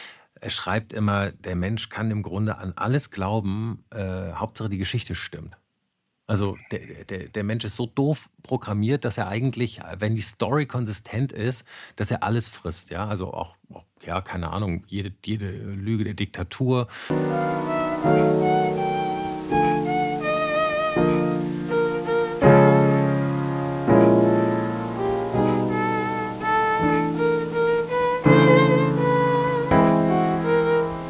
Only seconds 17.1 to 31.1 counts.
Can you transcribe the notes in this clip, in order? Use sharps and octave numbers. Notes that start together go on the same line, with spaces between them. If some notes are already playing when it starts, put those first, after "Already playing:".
Already playing: D#3 F#3 B3 D4
F5
E5
D#3 F#3 A3 F5
F#5
G5
D3 F3 A3 G#5
F#5
D#5
D3 F3 A#3
A#4
A#4
C#3 F3 G#3 C#4 A4
A#2 F3 G#3 C#4 E4
A4
G4
B2 G3 B3 D#4 G#4
A4
A4
E3 A3 D4
A#4
A#4
B4
C#3 E3 A3 D4 C5
B4
E3 G#3 C4 E4
F#4
A#4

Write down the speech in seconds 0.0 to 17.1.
er schreibt immer, der Mensch kann im Grunde an alles glauben, äh, Hauptsache die Geschichte stimmt. Also der, der, der Mensch ist so doof programmiert, dass er eigentlich, wenn die Story konsistent ist, dass er alles frisst. Ja, also auch, ja, keine Ahnung, jede, jede Lüge der Diktatur.